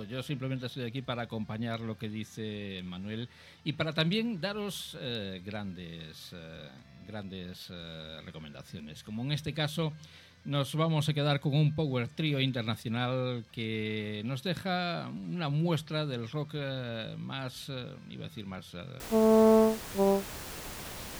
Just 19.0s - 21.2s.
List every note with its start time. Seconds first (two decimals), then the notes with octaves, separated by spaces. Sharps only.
19.13 A3
19.97 G3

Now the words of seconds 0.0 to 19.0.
Yo simplemente estoy aquí para acompañar lo que dice Manuel y para también daros eh, grandes, eh, grandes eh, recomendaciones. Como en este caso, nos vamos a quedar con un power trio internacional que nos deja una muestra del rock eh, más, eh, iba a decir más eh,